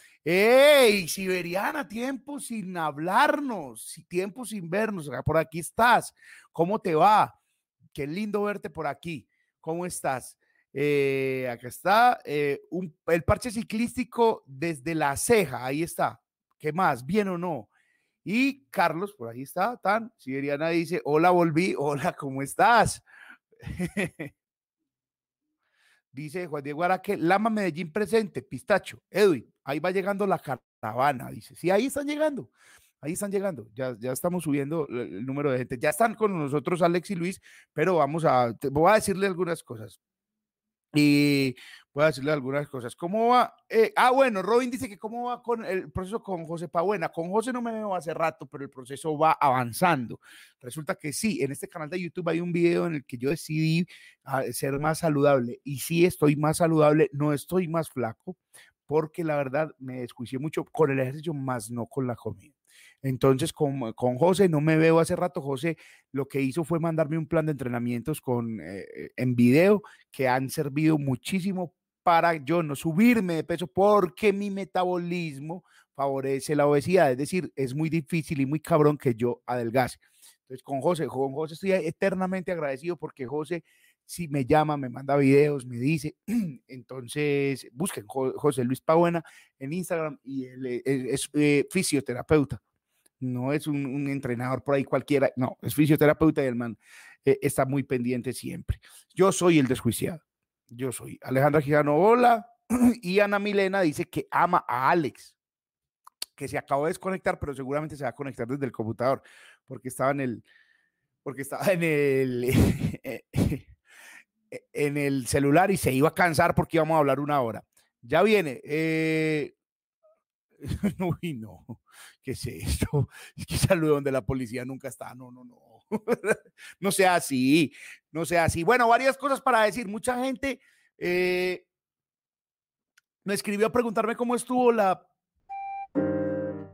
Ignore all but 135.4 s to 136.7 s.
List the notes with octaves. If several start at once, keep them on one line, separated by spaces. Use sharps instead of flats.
G5
G2 D#3 C5